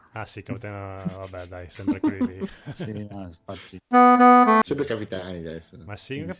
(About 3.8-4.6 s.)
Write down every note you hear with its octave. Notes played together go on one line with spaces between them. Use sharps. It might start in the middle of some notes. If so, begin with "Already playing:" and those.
B3
B3
A3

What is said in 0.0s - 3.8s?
Ah sì, Captain, vabbè dai, sempre quelli lì. Sì, infatti.